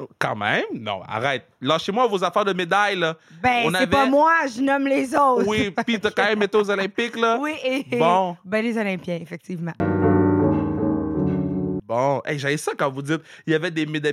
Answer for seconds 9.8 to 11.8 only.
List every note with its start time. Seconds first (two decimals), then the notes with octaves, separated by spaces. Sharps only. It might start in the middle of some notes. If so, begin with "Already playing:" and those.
Already playing: G2 D#3 F#3 A#3 D4
10.02 G2 D#3 F#3 A#3 D4
10.39 D#2 D#3 G#3 C#4
10.78 D#2 D#3 G#3 C#4
11.15 F#2 D3 F#3
11.53 D3 F#3